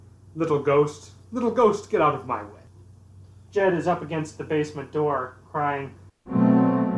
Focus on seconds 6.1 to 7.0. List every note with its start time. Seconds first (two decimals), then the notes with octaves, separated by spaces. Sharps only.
6.30 B2 F#3 A3 C4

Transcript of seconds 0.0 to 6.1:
Little Ghost. Little Ghost, get out of my way. Jed is up against the basement door, crying,